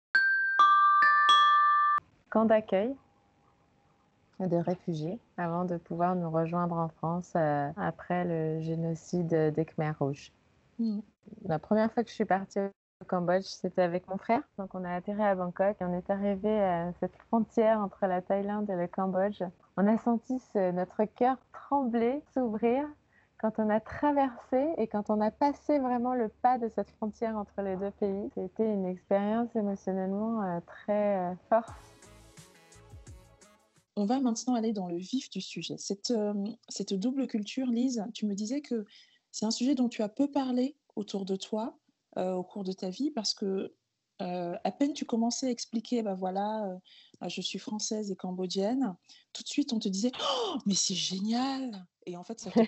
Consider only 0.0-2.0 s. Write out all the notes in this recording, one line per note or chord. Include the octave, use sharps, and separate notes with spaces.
G6
D6
A6
D6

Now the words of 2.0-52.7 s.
camp d'accueil de réfugiés avant de pouvoir nous rejoindre en France après le génocide des Khmers rouges. Hmm. La première fois que je suis partie au Cambodge, c'était avec mon frère. Donc on a atterri à Bangkok et on est arrivé à cette frontière entre la Thaïlande et le Cambodge. On a senti notre cœur trembler, s'ouvrir quand on a traversé et quand on a passé vraiment le pas de cette frontière entre les deux pays. C'était une expérience émotionnellement euh, très euh, forte. On va maintenant aller dans le vif du sujet. Euh, cette double culture, Lise, tu me disais que c'est un sujet dont tu as peu parlé autour de toi. Euh, au cours de ta vie parce que euh, à peine tu commençais à expliquer, bah voilà, euh, je suis française et cambodgienne, tout de suite on te disait, oh, mais c'est génial Et en fait, ça te